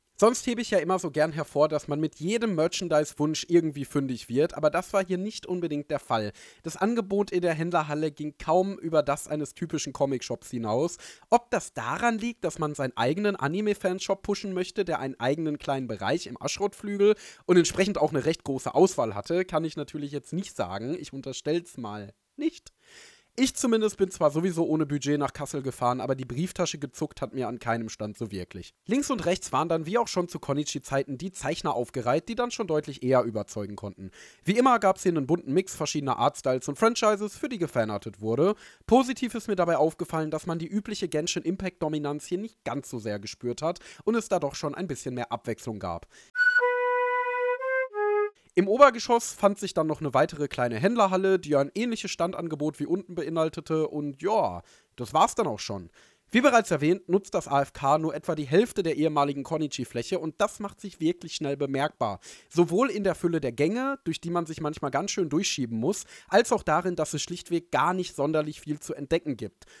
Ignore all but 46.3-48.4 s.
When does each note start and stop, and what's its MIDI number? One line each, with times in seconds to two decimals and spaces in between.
46.35 46.58 90
46.60 47.54 71
47.59 47.81 72
47.91 48.24 68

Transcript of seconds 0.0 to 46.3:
Sonst hebe ich ja immer so gern hervor, dass man mit jedem Merchandise-Wunsch irgendwie fündig wird, aber das war hier nicht unbedingt der Fall. Das Angebot in der Händlerhalle ging kaum über das eines typischen Comic-Shops hinaus. Ob das daran liegt, dass man seinen eigenen Anime-Fanshop pushen möchte, der einen eigenen kleinen Bereich im Aschrottflügel und entsprechend auch eine recht große Auswahl hatte, kann ich natürlich jetzt nicht sagen. Ich unterstell's mal nicht. Ich zumindest bin zwar sowieso ohne Budget nach Kassel gefahren, aber die Brieftasche gezuckt hat mir an keinem Stand so wirklich. Links und rechts waren dann wie auch schon zu Konichi-Zeiten die Zeichner aufgereiht, die dann schon deutlich eher überzeugen konnten. Wie immer gab es hier einen bunten Mix verschiedener Artstyles und Franchises, für die gefanartet wurde. Positiv ist mir dabei aufgefallen, dass man die übliche Genshin Impact-Dominanz hier nicht ganz so sehr gespürt hat und es da doch schon ein bisschen mehr Abwechslung gab.